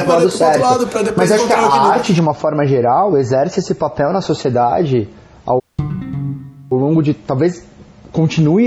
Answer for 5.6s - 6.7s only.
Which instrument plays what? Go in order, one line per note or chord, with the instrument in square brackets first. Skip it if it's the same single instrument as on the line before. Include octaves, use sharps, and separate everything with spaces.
[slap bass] D3
F#3
C4
C#3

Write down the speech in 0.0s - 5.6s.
lado vareta pro outro certo. lado pra depois Mas acho que o a arte, de uma forma geral, exerce esse papel na sociedade ao